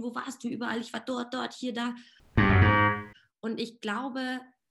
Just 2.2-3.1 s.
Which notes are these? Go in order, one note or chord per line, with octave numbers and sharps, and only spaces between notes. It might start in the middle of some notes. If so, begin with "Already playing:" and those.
G2
F#2
G#2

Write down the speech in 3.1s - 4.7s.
Und ich glaube,